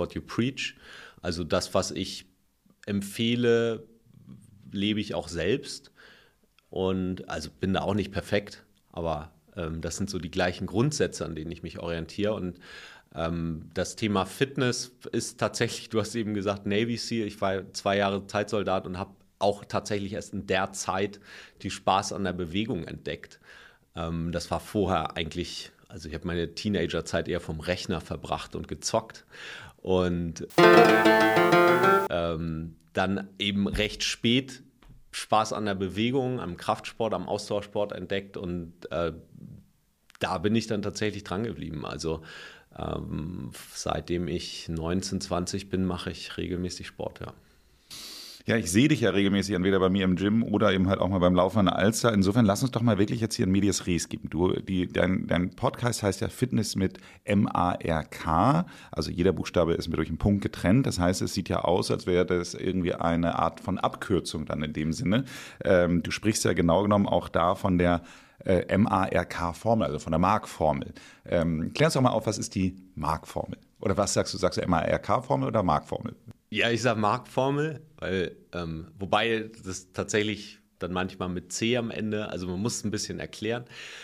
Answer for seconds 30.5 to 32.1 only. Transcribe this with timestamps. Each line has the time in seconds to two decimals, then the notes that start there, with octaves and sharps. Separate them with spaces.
30.58 F3
30.63 A3
30.73 A2 A#3
30.85 A2 A3
31.05 A2 A3
31.20 A2
31.36 F3
31.52 F3
31.67 B2
31.83 G3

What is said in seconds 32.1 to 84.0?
ähm, dann eben recht spät Spaß an der Bewegung, am Kraftsport, am Ausdauersport entdeckt und äh, da bin ich dann tatsächlich dran geblieben. Also ähm, seitdem ich 19, 20 bin, mache ich regelmäßig Sport, ja. Ja, ich sehe dich ja regelmäßig entweder bei mir im Gym oder eben halt auch mal beim Laufen an der Alster. Insofern lass uns doch mal wirklich jetzt hier ein Medias Res geben. Du, die, dein, dein Podcast heißt ja Fitness mit M-A-R-K. Also jeder Buchstabe ist mit durch einen Punkt getrennt. Das heißt, es sieht ja aus, als wäre das irgendwie eine Art von Abkürzung dann in dem Sinne. Ähm, du sprichst ja genau genommen auch da von der äh, MARK-Formel, also von der Mark-Formel. Ähm, klär uns doch mal auf, was ist die Mark-Formel? Oder was sagst du? Sagst du MARK-Formel oder Mark-Formel? Ja, ich sage Mark-Formel, weil, ähm, wobei das tatsächlich dann manchmal mit C am Ende, also man muss es ein bisschen erklären.